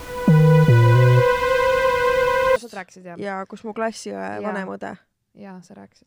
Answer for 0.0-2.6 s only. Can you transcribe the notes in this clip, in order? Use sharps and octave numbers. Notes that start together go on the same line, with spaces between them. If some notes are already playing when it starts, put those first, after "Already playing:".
Already playing: B4
D#3
A#2 C5
B2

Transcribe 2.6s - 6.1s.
ja sa rääkisid, jah? jaa, kus mu klassiõe vanem õde jaa, sa rääkisid.